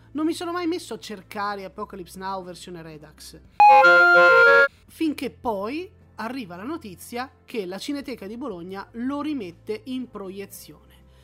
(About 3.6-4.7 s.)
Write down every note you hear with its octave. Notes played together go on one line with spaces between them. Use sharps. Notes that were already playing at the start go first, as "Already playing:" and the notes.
Already playing: G#5
C5
F4 F6
F4
C5
A#4
C#5